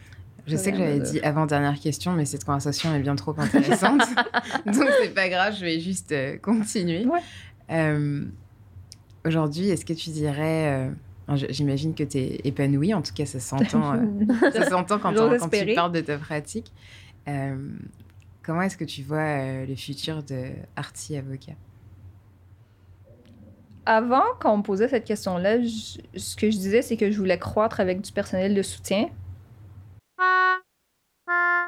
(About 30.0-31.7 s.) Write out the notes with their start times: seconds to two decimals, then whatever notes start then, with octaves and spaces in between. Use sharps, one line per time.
30.20 F#4
31.29 F4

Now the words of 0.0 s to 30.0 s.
Je sais que j'avais mais- dit avant dernière question, mais cette conversation est bien trop intéressante. Donc c'est pas grave, je vais juste euh, continuer. Ouais. Euh, Aujourd'hui, est-ce que tu dirais, euh, j'imagine que tu es épanouie, en tout cas ça s'entend, euh, ça s'entend quand, quand tu parles de ta pratique. Euh, comment est-ce que tu vois euh, le futur de Artie Avocat? Avant, quand on me posait cette question-là, ce que je disais, c'est que je voulais croître avec du personnel de soutien.